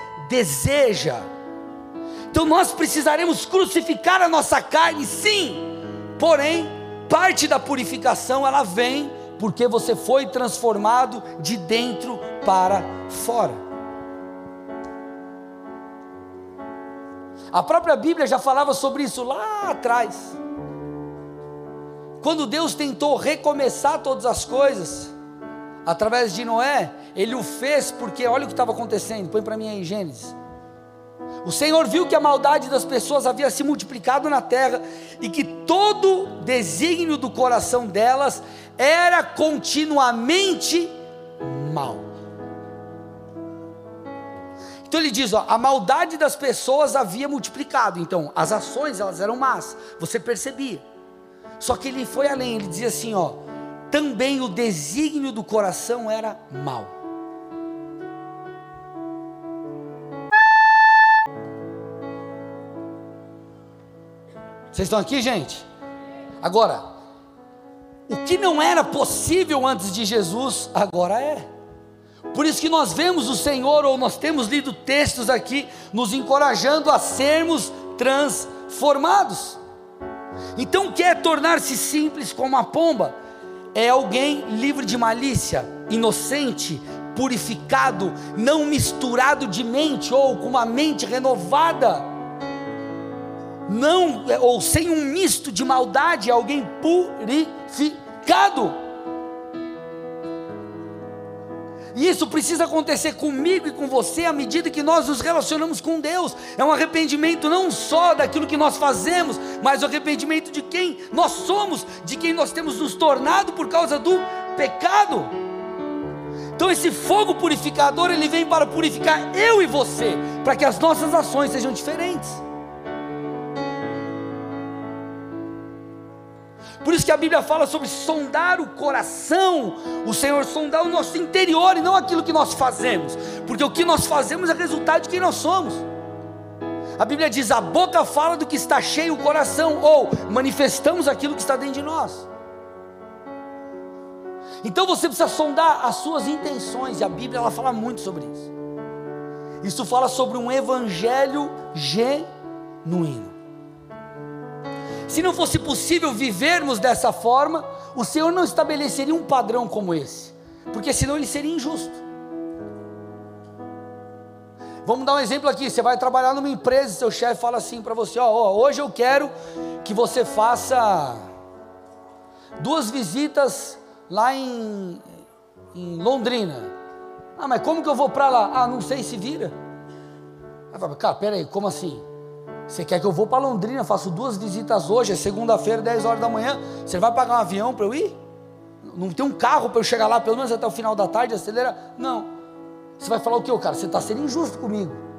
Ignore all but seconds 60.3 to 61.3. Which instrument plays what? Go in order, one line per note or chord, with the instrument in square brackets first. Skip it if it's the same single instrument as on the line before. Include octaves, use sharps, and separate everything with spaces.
[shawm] A5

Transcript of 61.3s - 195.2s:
Vocês estão aqui, gente? Agora, o que não era possível antes de Jesus, agora é. Por isso que nós vemos o Senhor, ou nós temos lido textos aqui, nos encorajando a sermos transformados. Então, quer tornar-se simples como a pomba? É alguém livre de malícia, inocente, purificado, não misturado de mente ou com uma mente renovada, não ou sem um misto de maldade, é alguém purificado. E isso precisa acontecer comigo e com você à medida que nós nos relacionamos com Deus. É um arrependimento não só daquilo que nós fazemos, mas o arrependimento de quem nós somos, de quem nós temos nos tornado por causa do pecado. Então esse fogo purificador, ele vem para purificar eu e você, para que as nossas ações sejam diferentes. Por isso que a Bíblia fala sobre sondar o coração, o Senhor sondar o nosso interior e não aquilo que nós fazemos, porque o que nós fazemos é resultado de quem nós somos. A Bíblia diz: a boca fala do que está cheio o coração, ou manifestamos aquilo que está dentro de nós. Então você precisa sondar as suas intenções, e a Bíblia ela fala muito sobre isso. Isso fala sobre um evangelho genuíno. Se não fosse possível vivermos dessa forma, o Senhor não estabeleceria um padrão como esse, porque senão ele seria injusto. Vamos dar um exemplo aqui: você vai trabalhar numa empresa, seu chefe fala assim para você: ó, ó, hoje eu quero que você faça duas visitas lá em, em Londrina. Ah, mas como que eu vou para lá? Ah, não sei se vira. Fala, cara, peraí, como assim? Você quer que eu vou para Londrina, faço duas visitas hoje, é segunda-feira, 10 horas da manhã. Você vai pagar um avião para eu ir? Não tem um carro para eu chegar lá pelo menos até o final da tarde, acelera? Não. Você vai falar o que, cara? Você está sendo injusto comigo.